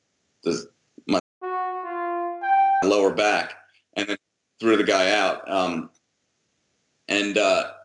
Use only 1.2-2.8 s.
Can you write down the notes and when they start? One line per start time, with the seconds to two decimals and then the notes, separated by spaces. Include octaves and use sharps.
1.42 F#4
1.84 F4
2.43 G5